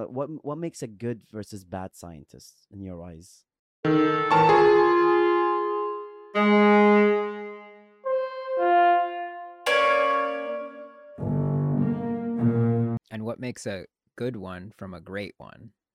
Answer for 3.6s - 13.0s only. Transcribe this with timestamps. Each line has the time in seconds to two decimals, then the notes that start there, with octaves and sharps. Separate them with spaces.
3.85 D#3 A4
4.31 A2 D#3 E3 A#4 A5 C#6
4.49 F4 G#4
6.35 G#3
8.06 C5
8.59 F4
9.66 A#3 C#4 C#5 D5
11.18 G1
11.79 A#3
12.36 A#2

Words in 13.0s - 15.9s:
and what makes a good one from a great one?